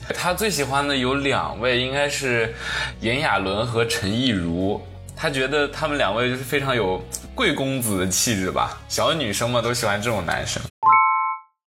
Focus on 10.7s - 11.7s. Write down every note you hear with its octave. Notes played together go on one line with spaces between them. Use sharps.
A5 C6 E6 C#7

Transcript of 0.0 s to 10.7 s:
他最喜欢的有两位，应该是炎亚纶和陈亦儒。他觉得他们两位就是非常有贵公子的气质吧，小女生嘛都喜欢这种男生。